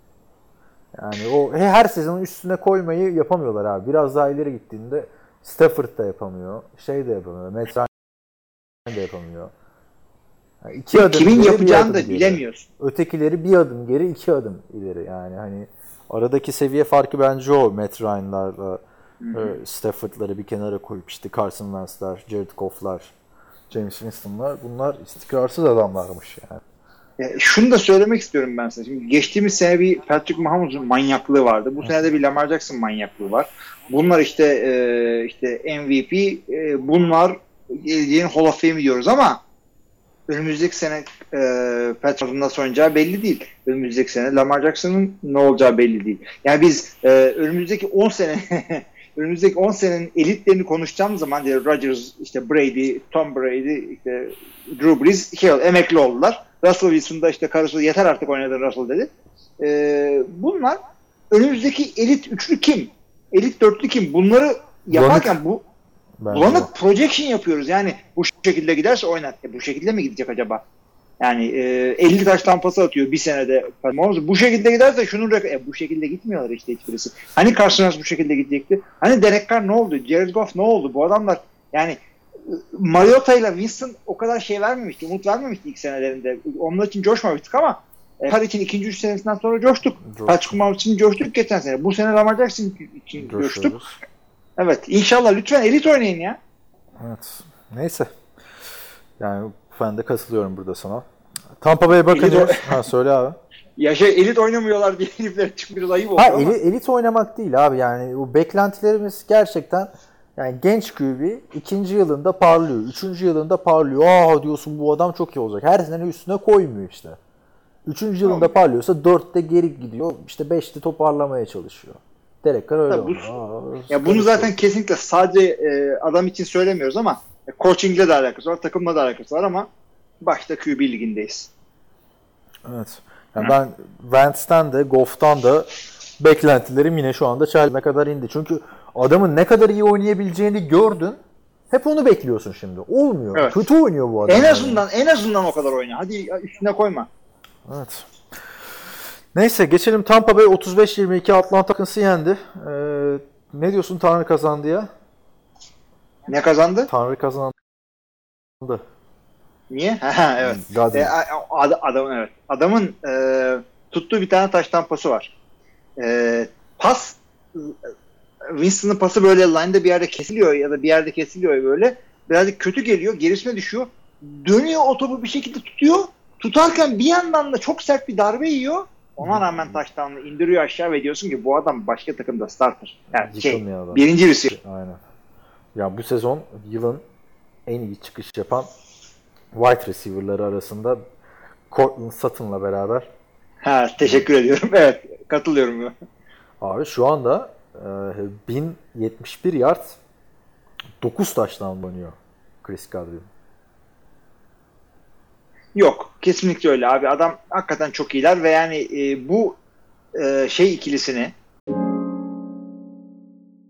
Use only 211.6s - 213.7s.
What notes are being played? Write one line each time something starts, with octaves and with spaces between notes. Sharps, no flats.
F#3 A3 C#4 D4 G#4 C5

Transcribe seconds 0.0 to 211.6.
Yani o he- her sezonun üstüne koymayı yapamıyorlar abi. Biraz daha ileri gittiğinde Stafford da yapamıyor. Şey de yapamıyor. Matt Ryan de yapamıyor. Yani iki adım Kimin bir yapacağını da geri. bilemiyorsun. Ötekileri bir adım geri, iki adım ileri. Yani hani aradaki seviye farkı bence o. Matt Ryan'larla e, Stafford'ları bir kenara koyup işte Carson Wentz'ler, Jared Goff'lar, James Winston'lar bunlar istikrarsız adamlarmış yani. E, şunu da söylemek istiyorum ben size. Şimdi geçtiğimiz sene bir Patrick Mahomes'un manyaklığı vardı. Bu sene de bir Lamar Jackson manyaklığı var. Bunlar işte e, işte MVP, e, bunlar geleceğin Hall of Fame diyoruz ama önümüzdeki sene e, Patrick Mahomes'un nasıl oynayacağı belli değil. Önümüzdeki sene Lamar Jackson'ın ne olacağı belli değil. Yani biz e, önümüzdeki 10 sene önümüzdeki 10 senenin elitlerini konuşacağımız zaman diye Rodgers, işte Brady, Tom Brady, işte Drew Brees şey oldu, emekli oldular. Russell Wilson da işte karısı yeter artık oynadın Russell dedi. Ee, bunlar önümüzdeki elit üçlü kim? Elit dörtlü kim? Bunları yaparken bu Bence. bulanık projection yapıyoruz. Yani bu şekilde giderse oynar. E, bu şekilde mi gidecek acaba? Yani e, 50 taş tampası atıyor bir senede. Bu şekilde giderse şunun e, bu şekilde gitmiyorlar işte hiçbirisi. Hani Carson bu şekilde gidecekti? Hani Derek Carr ne oldu? Jared Goff ne oldu? Bu adamlar yani Mariota ile Winston o kadar şey vermemişti, umut vermemişti ilk senelerinde. Onlar için coşmamıştık ama e, Carr için ikinci üç senesinden sonra coştuk. Coştuk. Patrick Mahomes için coştuk geçen sene. Bu sene Lamar Jackson için coştuk. Coşuyoruz. Evet. İnşallah lütfen elit oynayın ya. Evet. Neyse. Yani ben de katılıyorum burada sana. Tampa Bay'e bakınca... Elit ha söyle abi. Ya şey elit oynamıyorlar diye herifler için biraz ayıp Ha ama. eli- elit oynamak değil abi yani bu beklentilerimiz gerçekten yani genç QB ikinci yılında parlıyor, üçüncü yılında parlıyor. Aa diyorsun bu adam çok iyi olacak. Her sene üstüne koymuyor işte. Üçüncü yılında parlıyorsa dörtte geri gidiyor. işte beşte toparlamaya çalışıyor. Carr öyle Ya bu- oldu. Aa, Ya bunu zaten kesinlikle sadece e, adam için söylemiyoruz ama e, coachingle de alakası var, takımla da alakası var ama başta QB ligindeyiz. Evet. Yani ben Wentz'ten de Goff'tan da beklentilerim yine şu anda çelme kadar indi. Çünkü adamın ne kadar iyi oynayabileceğini gördün. Hep onu bekliyorsun şimdi. Olmuyor. Evet. Kötü oynuyor bu adam. En yani. azından en azından o kadar oyna. Hadi üstüne koyma. Evet. Neyse geçelim Tampa Bay 35-22 Atlanta Falcons'ı yendi. Ee, ne diyorsun Tanrı kazandı ya? Ne kazandı? Tanrı kazandı. Niye? Ha, evet. Godwin. E, ad- adamın evet. Adamın e, tuttuğu bir tane taş tampası var. E, pas Winston'ın pası böyle line'da bir yerde kesiliyor ya da bir yerde kesiliyor böyle. Birazcık kötü geliyor. Gerisine düşüyor. Dönüyor o topu bir şekilde tutuyor. Tutarken bir yandan da çok sert bir darbe yiyor. Ona rağmen taştanlı indiriyor aşağı ve diyorsun ki bu adam başka takımda starter. Yani şey, adam. birinci receiver. Aynen. Ya bu sezon yılın en iyi çıkış yapan wide receiver'ları arasında Cortland Sutton'la beraber Ha, teşekkür ediyorum. Evet katılıyorum. abi şu anda e, 1071 yard 9 taştan oynuyor Chris Godwin. Yok kesinlikle öyle abi. Adam hakikaten çok iyiler ve yani e, bu e, şey ikilisini